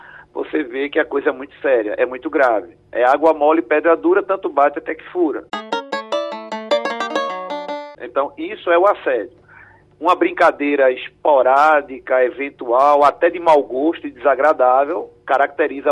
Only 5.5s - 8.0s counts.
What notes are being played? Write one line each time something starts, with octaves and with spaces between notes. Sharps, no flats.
A3 G#4
C#4 A#4
A3 C#5
E4 D5
A3
A3
A#3 D5
C#5
A#3
G4
D#4
C#5
F#3
D4
D4